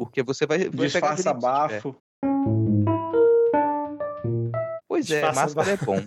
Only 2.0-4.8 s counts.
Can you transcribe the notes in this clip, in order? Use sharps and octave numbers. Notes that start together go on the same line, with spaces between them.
C#4
A2
G#2
E4
A#4
D4
D5
A#2
E5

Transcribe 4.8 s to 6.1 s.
Pois é, máscara bafo. é bom.